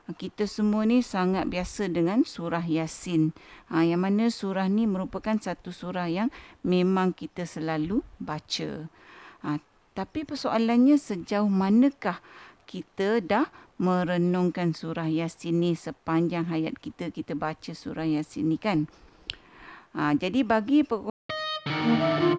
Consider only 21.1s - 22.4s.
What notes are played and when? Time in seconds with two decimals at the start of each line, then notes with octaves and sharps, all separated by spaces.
21.30 D#5
21.66 D3 D#3
21.83 A#3
21.99 E5
22.20 F4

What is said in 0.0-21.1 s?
kita semua ni sangat biasa dengan surah Yasin. Ah, yang mana surah ni merupakan satu surah yang memang kita selalu baca. Ha, tapi persoalannya sejauh manakah kita dah merenungkan surah Yasin ni sepanjang hayat kita kita baca surah Yasin ni kan. Ha, jadi bagi